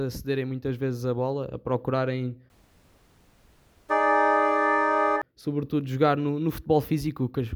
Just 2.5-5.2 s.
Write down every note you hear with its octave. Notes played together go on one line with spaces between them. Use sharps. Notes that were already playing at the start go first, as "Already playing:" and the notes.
D#4 G#4 D5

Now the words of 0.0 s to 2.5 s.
a cederem muitas vezes a bola, a procurarem,